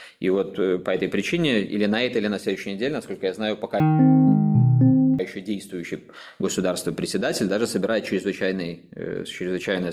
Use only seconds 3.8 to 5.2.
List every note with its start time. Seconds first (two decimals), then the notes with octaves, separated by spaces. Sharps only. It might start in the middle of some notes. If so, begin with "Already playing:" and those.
Already playing: D#3
3.99 C4
4.28 G#3
4.55 B2
4.81 C4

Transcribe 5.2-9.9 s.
еще действующий государство председатель даже собирает чрезвычайный э, чрезвычайное